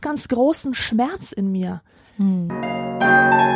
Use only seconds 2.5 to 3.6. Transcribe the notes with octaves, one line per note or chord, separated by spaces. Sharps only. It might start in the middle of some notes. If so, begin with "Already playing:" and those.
Already playing: D#2 C#3 F#3 D#5
F5
D#2 C#3 F#3 G5
A5
G#5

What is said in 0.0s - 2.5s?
ganz großen Schmerz in mir. Hm.